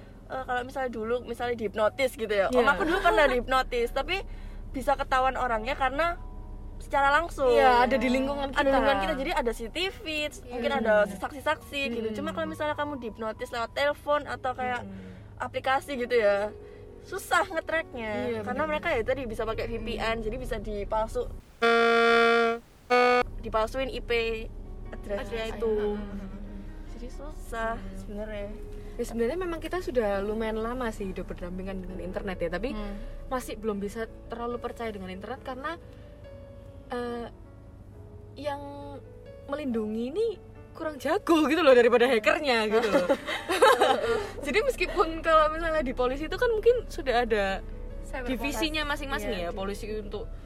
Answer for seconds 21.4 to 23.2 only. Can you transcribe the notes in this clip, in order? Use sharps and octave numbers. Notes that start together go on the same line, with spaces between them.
A#3
B3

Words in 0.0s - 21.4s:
eh, kalau misalnya dulu misalnya dihipnotis gitu ya om Iya. aku dulu pernah dihipnotis tapi bisa ketahuan orangnya karena secara langsung Iya, ada di lingkungan ada kita. di lingkungan kita jadi ada CCTV mungkin ada saksi-saksi gitu Hmm. cuma kalau misalnya kamu dihipnotis lewat telepon atau kayak aplikasi gitu ya susah ngetracknya Iya, karena bener. mereka ya tadi bisa pakai VPN jadi bisa dipalsu